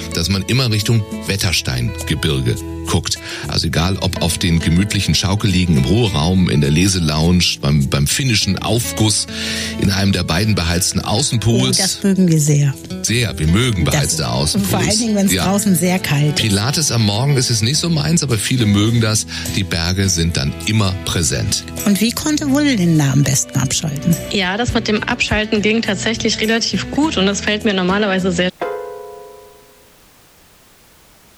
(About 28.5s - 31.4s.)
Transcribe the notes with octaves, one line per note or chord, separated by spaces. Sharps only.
G#4 A4 B4 C5 F5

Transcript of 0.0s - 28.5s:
dass man immer Richtung Wettersteingebirge guckt. Also egal, ob auf den gemütlichen Schaukelliegen im Ruheraum, in der Leselounge, beim, beim finnischen Aufguss, in einem der beiden beheizten Außenpools. Oh, wir sehr. Sehr, wir mögen beheizte Außenpools. Vor allen Dingen, wenn es ja. draußen sehr kalt ist. Pilates am Morgen ist es nicht so meins, aber viele mögen das. Die Berge sind dann immer präsent. Und wie konnte Linda am besten abschalten? Ja, das mit dem Abschalten ging tatsächlich relativ gut und das fällt mir normalerweise sehr